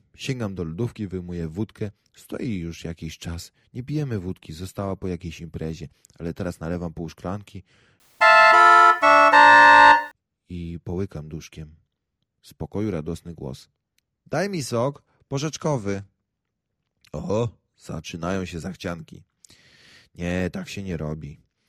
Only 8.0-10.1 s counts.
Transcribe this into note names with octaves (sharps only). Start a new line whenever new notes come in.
E5 F5 A5 C6
F4 A4 B5
D4 E5 C#6
D4 C5 A5 A#5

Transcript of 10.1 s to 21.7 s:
i połykam duszkiem. Z pokoju radosny głos. Daj mi sok, Porzeczkowy. Oho, zaczynają się zachcianki. Nie, tak się nie robi.